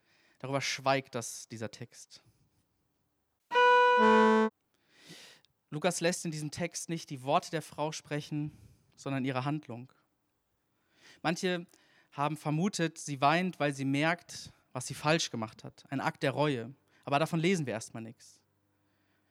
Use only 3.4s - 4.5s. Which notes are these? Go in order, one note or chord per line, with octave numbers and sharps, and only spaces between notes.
B4
A3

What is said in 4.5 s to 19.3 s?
Lukas lässt in diesem Text nicht die Worte der Frau sprechen, sondern ihre Handlung. Manche haben vermutet, sie weint, weil sie merkt, was sie falsch gemacht hat. Ein Akt der Reue. Aber davon lesen wir erstmal nichts.